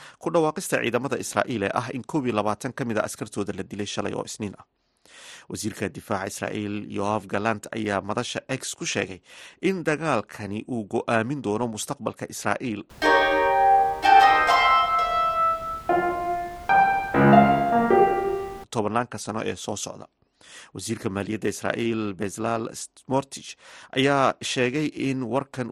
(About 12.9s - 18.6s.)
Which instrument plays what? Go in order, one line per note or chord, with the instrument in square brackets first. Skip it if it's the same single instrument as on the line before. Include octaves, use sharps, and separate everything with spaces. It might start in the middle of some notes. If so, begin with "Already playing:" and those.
[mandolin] D#4 G4 A#4 C#5
D#4 F#4 G4 A4
B3 C5 D#5 E6
E5 F5 G5 C6
E5
[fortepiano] F4
G5
C#2
F5
A#3
G4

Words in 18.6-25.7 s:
tobanaanka sano ee soo socda wasiirka maaliyadda israa'iil bezlal smortich ayaa sheegay in warkan